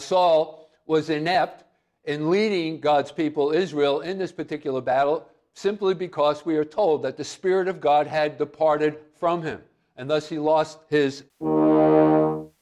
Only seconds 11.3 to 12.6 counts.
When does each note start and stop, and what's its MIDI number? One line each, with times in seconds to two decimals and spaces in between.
11.43 12.39 39
11.43 12.39 51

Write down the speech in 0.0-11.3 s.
Saul was inept in leading God's people, Israel, in this particular battle, simply because we are told that the Spirit of God had departed from him, and thus he lost his